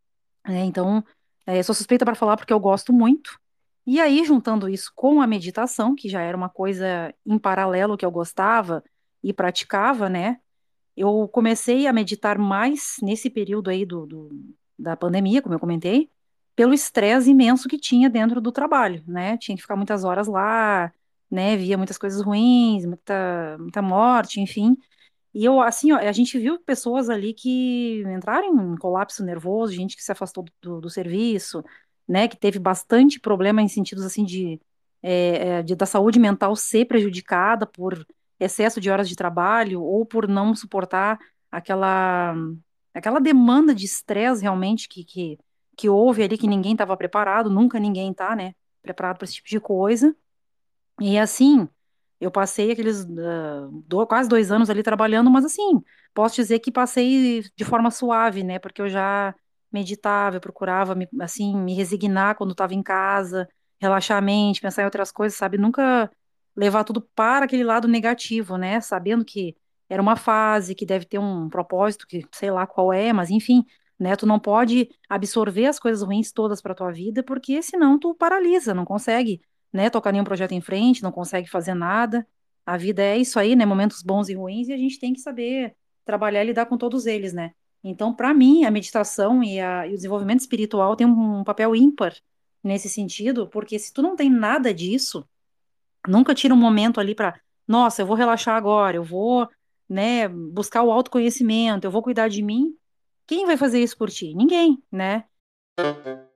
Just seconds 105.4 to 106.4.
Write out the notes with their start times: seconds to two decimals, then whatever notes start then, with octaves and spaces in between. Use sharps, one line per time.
105.78 F3
105.83 D3
106.05 C3